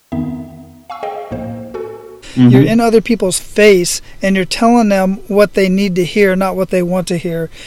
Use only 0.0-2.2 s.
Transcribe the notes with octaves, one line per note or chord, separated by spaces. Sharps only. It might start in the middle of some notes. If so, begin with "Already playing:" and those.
F2 D#3 B3 D#4 E5
F5 G#5 C#6 E6
G#4 C5 D#5 F5 G5
A#1 A2 A#3 C5
F#4 A4 G#5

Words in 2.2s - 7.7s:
Mm-hmm. You're in other people's face and you're telling them what they need to hear, not what they want to hear.